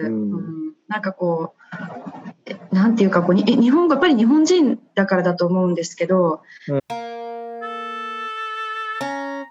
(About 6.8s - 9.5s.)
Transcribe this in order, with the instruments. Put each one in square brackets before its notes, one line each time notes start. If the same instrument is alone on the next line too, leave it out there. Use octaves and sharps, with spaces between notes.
[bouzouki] A#3
[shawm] A4
[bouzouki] C#4 [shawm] A#5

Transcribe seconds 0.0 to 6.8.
うん。うん。なんかこう、えなんていうかこうに、え日本語、やっぱり日本人だからだと思うんですけど、うん。